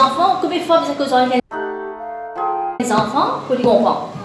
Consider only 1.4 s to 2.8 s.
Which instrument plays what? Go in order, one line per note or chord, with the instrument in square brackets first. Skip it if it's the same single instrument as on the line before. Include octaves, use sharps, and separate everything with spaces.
[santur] A3 D#4 F#5 [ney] G4
[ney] F5
[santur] F3 G#4 [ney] G5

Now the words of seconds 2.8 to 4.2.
des enfants, vous les comprenez